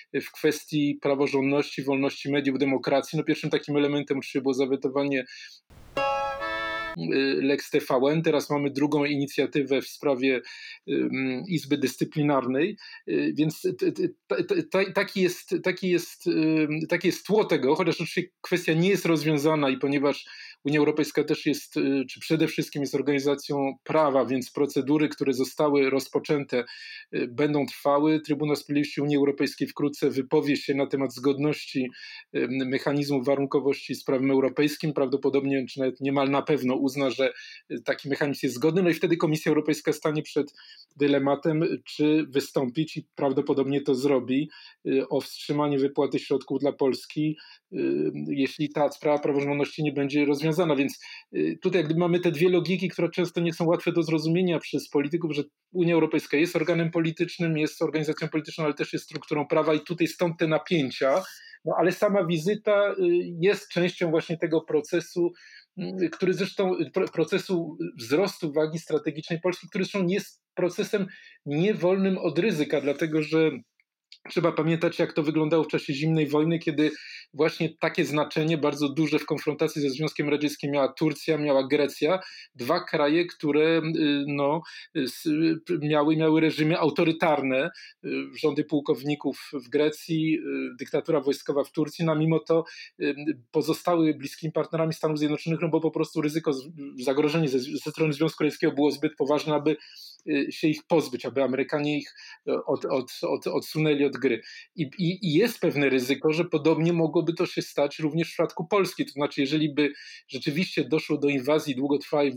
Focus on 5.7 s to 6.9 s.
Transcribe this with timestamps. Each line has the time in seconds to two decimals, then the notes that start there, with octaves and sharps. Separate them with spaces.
5.97 C#5 E5 G#5
6.40 E4 A4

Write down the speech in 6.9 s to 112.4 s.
Lex TVN, teraz mamy drugą inicjatywę w sprawie Izby Dyscyplinarnej, y, więc taki jest, taki jest, taki jest tło tego, chociaż oczywiście kwestia nie jest rozwiązana i ponieważ Unia Europejska też jest, y, czy przede wszystkim jest organizacją prawa, więc procedury, które zostały rozpoczęte, y, będą trwały. Trybunał Sprawiedliwości Unii Europejskiej wkrótce wypowie się na temat zgodności y, mechanizmu warunkowości z prawem europejskim. Prawdopodobnie, czy nawet niemal na pewno uzna, że taki mechanizm jest zgodny, no i wtedy Komisja Europejska stanie przed dylematem, czy wystąpić i prawdopodobnie to zrobi o wstrzymanie wypłaty środków dla Polski, jeśli ta sprawa praworządności nie będzie rozwiązana. Związana, więc y, tutaj jakby mamy te dwie logiki, które często nie są łatwe do zrozumienia przez polityków, że Unia Europejska jest organem politycznym, jest organizacją polityczną, ale też jest strukturą prawa i tutaj stąd te napięcia, no ale sama wizyta y, jest częścią właśnie tego procesu, y, który zresztą, procesu wzrostu wagi strategicznej Polski, który zresztą jest procesem niewolnym od ryzyka, dlatego że Trzeba pamiętać, jak to wyglądało w czasie zimnej wojny, kiedy właśnie takie znaczenie bardzo duże w konfrontacji ze Związkiem Radzieckim miała Turcja, miała Grecja, dwa kraje, które y, no, miały, miały reżimy autorytarne, y, rządy pułkowników w Grecji, y, dyktatura wojskowa w Turcji, no mimo to pozostały bliskimi partnerami Stanów Zjednoczonych, no bo po prostu ryzyko, zagrożenie ze, ze strony Związku Radzieckiego było zbyt poważne, aby się ich pozbyć, aby Amerykanie ich od, od, od, odsunęli od gry. I, i, I jest pewne ryzyko, że podobnie mogłoby to się stać również w przypadku Polski. To znaczy, jeżeli by rzeczywiście doszło do inwazji długotrwałej